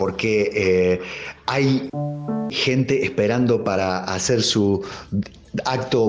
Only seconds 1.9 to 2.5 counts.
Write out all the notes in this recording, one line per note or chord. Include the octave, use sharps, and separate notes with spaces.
D3
A3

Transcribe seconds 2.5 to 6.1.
gente esperando para hacer su acto